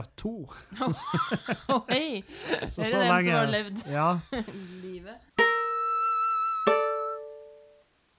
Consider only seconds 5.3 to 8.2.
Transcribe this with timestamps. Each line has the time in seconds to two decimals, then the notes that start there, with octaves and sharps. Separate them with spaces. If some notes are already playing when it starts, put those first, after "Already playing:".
5.39 A#4 E6
6.67 A4 D5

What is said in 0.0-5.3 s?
2. Å, hei! Så Er det så den lenge som har levd Ja. livet?